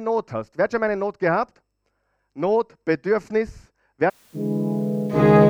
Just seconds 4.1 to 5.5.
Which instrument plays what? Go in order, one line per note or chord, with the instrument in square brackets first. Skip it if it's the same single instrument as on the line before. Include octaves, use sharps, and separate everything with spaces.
[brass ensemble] D3 E3 G#3
[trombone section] C#2 D#3 [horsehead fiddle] G#3 G#4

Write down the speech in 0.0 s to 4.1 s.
Not hast, wer hat schon mal eine Not gehabt? Not, Bedürfnis, wer